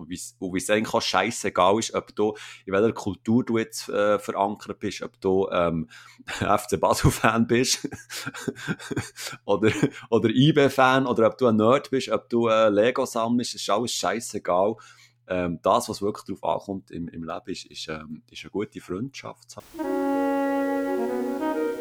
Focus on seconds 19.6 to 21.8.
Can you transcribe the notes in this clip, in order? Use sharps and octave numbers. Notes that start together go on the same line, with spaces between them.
D#4 E4
C#4 F#4
A#4
B4
A#4
F#4
A#3
B3 F#4
C#4
D#4 B4
A#4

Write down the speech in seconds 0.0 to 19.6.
und wie es eigentlich auch scheißegal ist, ob du, in welcher Kultur du jetzt äh, verankert bist, ob du ähm, FC Basel-Fan bist oder, oder IB-Fan oder ob du ein Nerd bist, ob du äh, Lego sammelst, ist alles scheißegal. Ähm, das, was wirklich darauf ankommt im, im Leben, ist, ist, ähm, ist eine gute Freundschaft zu